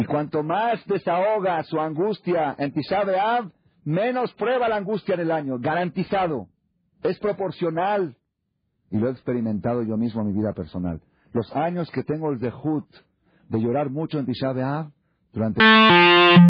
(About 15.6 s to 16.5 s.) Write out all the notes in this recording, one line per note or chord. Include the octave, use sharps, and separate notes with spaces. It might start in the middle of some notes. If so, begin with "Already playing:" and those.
Already playing: A3
F3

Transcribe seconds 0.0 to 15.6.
cuanto más desahoga su angustia en Tisha menos prueba la angustia en el año. Garantizado. Es proporcional. Y lo he experimentado yo mismo en mi vida personal. Los años que tengo el dejut de llorar mucho en Tisha durante